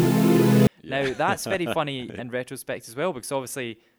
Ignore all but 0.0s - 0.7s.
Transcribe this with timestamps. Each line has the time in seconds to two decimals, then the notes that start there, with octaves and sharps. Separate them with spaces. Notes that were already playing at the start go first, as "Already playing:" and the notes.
Already playing: C3 E3 G#3 F4 A4
0.16 G#4 B4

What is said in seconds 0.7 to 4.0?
Yeah. Now, that's very funny in retrospect as well, because obviously,